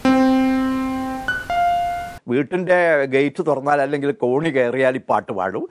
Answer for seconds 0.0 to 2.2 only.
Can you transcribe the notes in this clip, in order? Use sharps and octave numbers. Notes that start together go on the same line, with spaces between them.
C4
F#6
F5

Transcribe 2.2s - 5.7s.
വീട്ടിന്റെ ഗേറ്റ് തുറന്നാൽ അല്ലെങ്കിൽ കോണി കയറിയാൽ ഈ പാട്ട് പാടും.